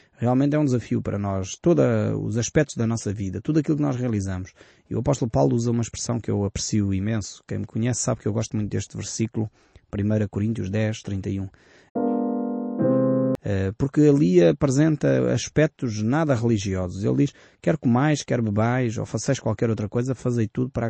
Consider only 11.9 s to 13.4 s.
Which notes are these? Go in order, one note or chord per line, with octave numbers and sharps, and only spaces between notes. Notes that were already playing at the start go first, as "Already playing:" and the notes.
G#3 B3 D4 F4 A#4
C3 E3 G#3 C4 E4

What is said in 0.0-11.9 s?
Realmente é um desafio para nós, todos os aspectos da nossa vida, tudo aquilo que nós realizamos. E o apóstolo Paulo usa uma expressão que eu aprecio imenso. Quem me conhece sabe que eu gosto muito deste versículo, 1 Coríntios 10, 31.